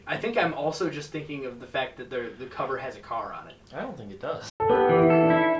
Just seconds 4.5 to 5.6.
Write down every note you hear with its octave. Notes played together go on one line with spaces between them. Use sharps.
A4
B3 G4 B4
E3
E4
A4
D4
E4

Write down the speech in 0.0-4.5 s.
I think I'm also just thinking of the fact that the the cover has a car on it. I don't think it does.